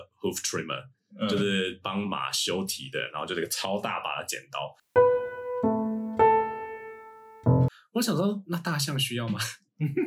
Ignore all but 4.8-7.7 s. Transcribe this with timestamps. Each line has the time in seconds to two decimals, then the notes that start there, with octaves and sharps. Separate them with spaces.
4.96 B4
5.63 A3
6.19 A4
7.46 F1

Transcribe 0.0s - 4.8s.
hoof trimmer。就是帮马修蹄的，然后就这个超大把的剪刀。